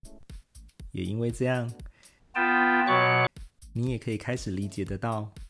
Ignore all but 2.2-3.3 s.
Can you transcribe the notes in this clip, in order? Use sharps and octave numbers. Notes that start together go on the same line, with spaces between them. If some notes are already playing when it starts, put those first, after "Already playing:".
B3 F4 G5 A5
B2 F#3 C#5 C#6 D6 F#6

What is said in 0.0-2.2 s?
也因为这样，